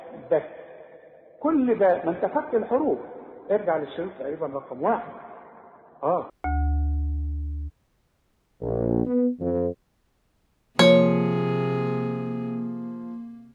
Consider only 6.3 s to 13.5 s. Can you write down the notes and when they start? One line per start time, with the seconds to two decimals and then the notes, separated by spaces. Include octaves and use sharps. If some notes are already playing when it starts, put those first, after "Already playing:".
6.44 D2
8.61 A#1
9.05 B3
9.40 F2
10.79 C3 F3 A#3 G#4 C#5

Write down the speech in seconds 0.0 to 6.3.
بك. كل باء ما انت خدت الحروف. ارجع للشريط تقريبا رقم واحد. آه